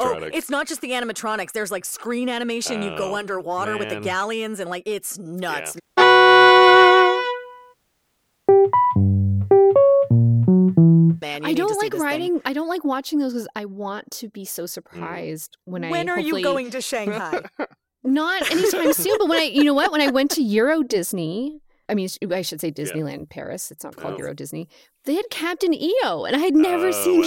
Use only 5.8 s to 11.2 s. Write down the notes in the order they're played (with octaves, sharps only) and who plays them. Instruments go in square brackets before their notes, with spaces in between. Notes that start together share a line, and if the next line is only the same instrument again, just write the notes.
[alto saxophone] F#4 [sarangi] B4
[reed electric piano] G4
B5
G2
G4
C#5
A#2
F#3
E3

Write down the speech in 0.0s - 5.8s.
Oh, animatronics. it's not just the animatronics. There's like screen animation. you go Oh, underwater with the galleons, and like it's nuts, Yeah.